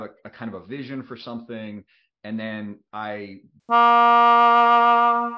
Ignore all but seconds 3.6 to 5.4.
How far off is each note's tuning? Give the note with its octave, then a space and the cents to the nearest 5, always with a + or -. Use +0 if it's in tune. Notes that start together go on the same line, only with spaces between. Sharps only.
A#3 +20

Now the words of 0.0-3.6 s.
a, a kind of a vision for something and then I